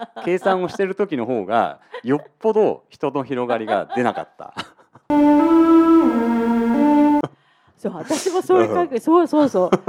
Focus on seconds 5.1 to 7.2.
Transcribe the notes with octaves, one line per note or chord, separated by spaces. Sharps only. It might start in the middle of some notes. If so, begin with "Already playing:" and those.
Already playing: D4
E4
A#3
D4